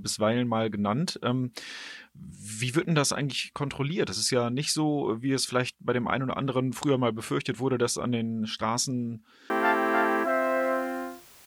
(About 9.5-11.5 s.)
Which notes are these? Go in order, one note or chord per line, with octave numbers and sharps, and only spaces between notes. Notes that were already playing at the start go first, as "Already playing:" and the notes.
Already playing: A3 C4 E4 G4
F5 A5
F5 A5
C4 F4 C5 E5